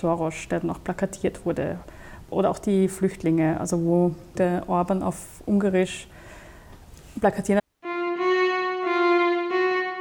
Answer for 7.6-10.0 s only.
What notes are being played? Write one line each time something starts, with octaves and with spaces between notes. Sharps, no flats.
F4
F#4
F4
F#4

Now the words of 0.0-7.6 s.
Soros, der dann auch plakatiert wurde oder auch die Flüchtlinge, also wo der Orban auf Ungarisch plakatieren